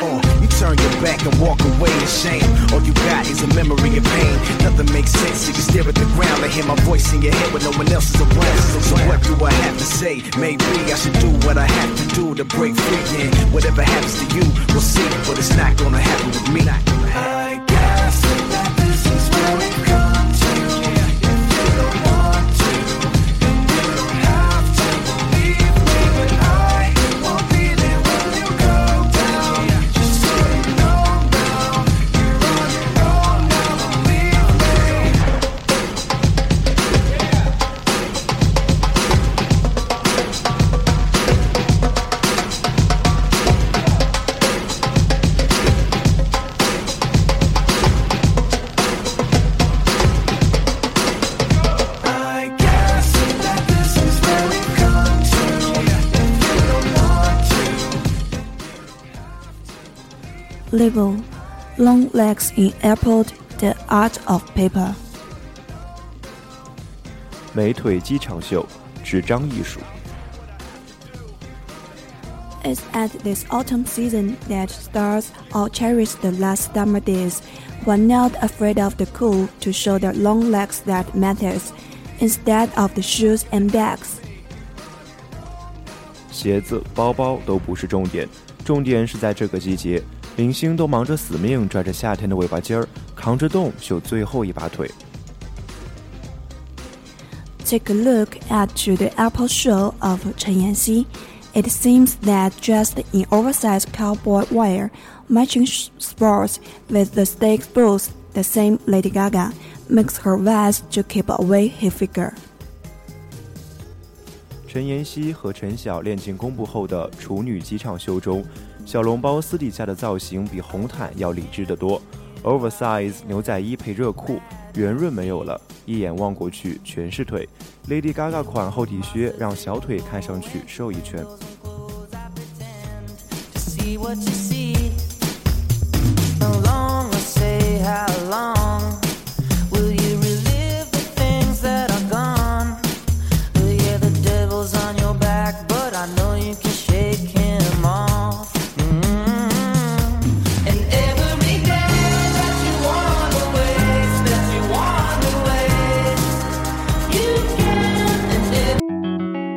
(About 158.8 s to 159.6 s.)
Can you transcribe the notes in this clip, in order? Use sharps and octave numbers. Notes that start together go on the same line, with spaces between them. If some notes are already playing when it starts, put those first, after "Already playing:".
Already playing: E4
F#2
F#3
F#3
C#4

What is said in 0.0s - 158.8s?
Uh, you turn your back and walk away in shame. All you got is a memory of pain. Nothing makes sense. You can stare at the ground and hear my voice in your head when no one else is around. So what do I have to say? Maybe I should do what I have to do to break free. Whatever happens to you, we'll see. But it's not gonna happen with me. Label Long Legs in Airport The Art of Paper 美腿机场秀，纸张艺术。It's at this autumn season that stars all cherish the last summer days, who are not afraid of the cold to show their long legs that matters, instead of the shoes and bags. 鞋子、包包都不是重点，重点是在这个季节，明星都忙着死命拽着夏天的尾巴尖儿，扛着冻秀最后一把腿。take a look at to the Apple show of Chen Yanxi. It seems that dressed in oversized cowboy wear, matching sports with the stakes boots, the same Lady Gaga, makes her vest to keep away her figure. 陈妍希和陈晓恋情公布后的处女机场秀中，小笼包私底下的造型比红毯要理智得多。Oversize 牛仔衣配热裤，圆润没有了，一眼望过去全是腿。Lady Gaga 款厚底靴让小腿看上去瘦一圈。